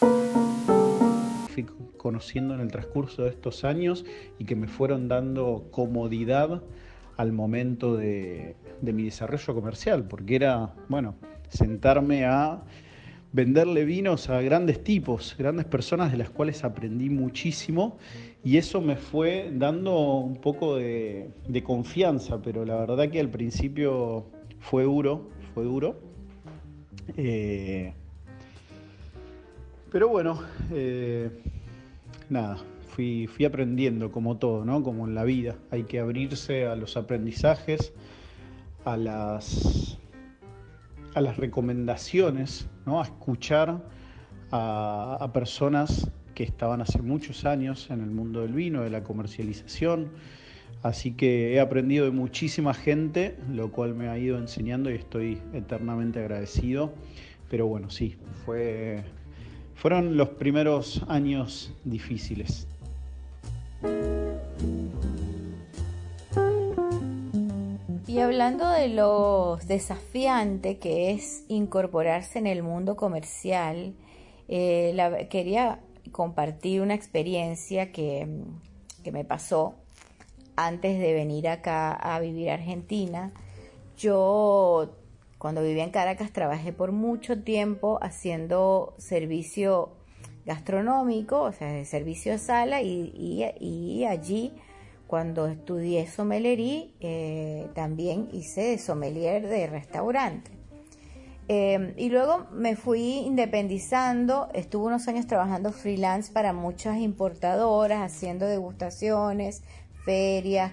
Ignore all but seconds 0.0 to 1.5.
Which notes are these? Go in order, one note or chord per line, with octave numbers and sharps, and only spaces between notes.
A#3 B4
A#3
G3 A4
A#3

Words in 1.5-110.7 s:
fui conociendo en el transcurso de estos años y que me fueron dando comodidad al momento de, mi desarrollo comercial, porque era, bueno, sentarme a venderle vinos a grandes tipos, grandes personas de las cuales aprendí muchísimo y eso me fue dando un poco de, confianza, pero la verdad que al principio fue duro, fue duro. Eh, pero bueno, eh, nada, fui, aprendiendo como todo, ¿no? Como en la vida. Hay que abrirse a los aprendizajes, a las, recomendaciones, ¿no? A escuchar a, personas que estaban hace muchos años en el mundo del vino, de la comercialización. Así que he aprendido de muchísima gente, lo cual me ha ido enseñando y estoy eternamente agradecido. Pero bueno, sí, fue, fueron los primeros años difíciles. Y hablando de lo desafiante que es incorporarse en el mundo comercial, eh, quería compartir una experiencia que, que, me pasó antes de venir acá a vivir a Argentina. Yo, cuando vivía en Caracas, trabajé por mucho tiempo haciendo servicio gastronómico, o sea, de servicio a sala, y, y allí cuando estudié sommelería, eh, también hice sommelier de restaurante. Eh, y luego me fui independizando, estuve unos años trabajando freelance para muchas importadoras, haciendo degustaciones, ferias,